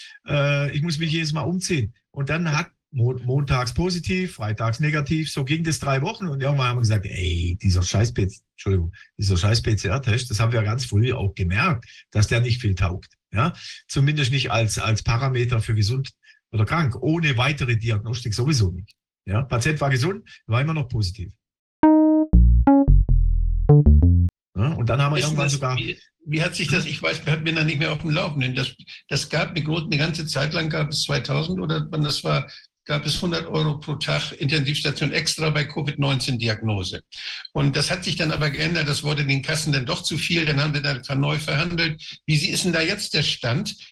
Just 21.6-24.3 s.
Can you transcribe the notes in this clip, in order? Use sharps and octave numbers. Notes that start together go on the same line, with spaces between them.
D#4
A#1
C#4
F#1
E1
D3
D2
F2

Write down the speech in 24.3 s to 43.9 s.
Ja, und dann haben wir irgendwann das, sogar. Wie, wie, hat sich das, ich weiß, bin da nicht mehr auf dem Laufenden. Das, das gab eine, eine ganze Zeit lang, gab es 2000 oder wann das war, gab es 100 Euro pro Tag Intensivstation extra bei Covid-19-Diagnose. Und das hat sich dann aber geändert. Das wurde den Kassen dann doch zu viel. Dann haben wir da neu verhandelt. Wie ist denn da jetzt der Stand?